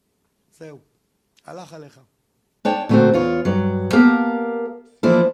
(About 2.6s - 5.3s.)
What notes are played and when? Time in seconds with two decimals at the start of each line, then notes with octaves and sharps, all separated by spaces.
2.65 D4 C#5 G5 A5
2.89 A#2 D3 A3 A#3 C4 F#4
3.13 E2 F4 C#5
3.45 G2 F#3
3.93 A#3 B3 G4 A#4 F5 A5
5.03 E3 F3 A#3 D4 E4